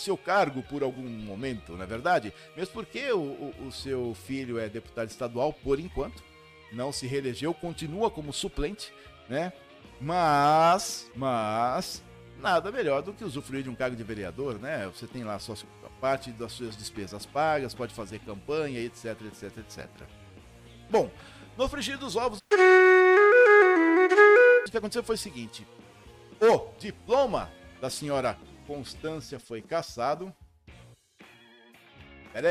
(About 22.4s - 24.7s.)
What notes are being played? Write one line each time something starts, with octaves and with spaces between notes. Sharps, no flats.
G#4
F#4
G#4
B4
G#4
F#4
E4
F#4
F#4
G#4
B4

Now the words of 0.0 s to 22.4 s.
seu cargo por algum momento, não é verdade? Mesmo porque o, o, o seu filho é deputado estadual por enquanto, não se reelegeu, continua como suplente, né? Mas, mas, nada melhor do que usufruir de um cargo de vereador, né? Você tem lá a, sua, a parte das suas despesas pagas, pode fazer campanha, etc, etc, etc. Bom, no frigir dos ovos,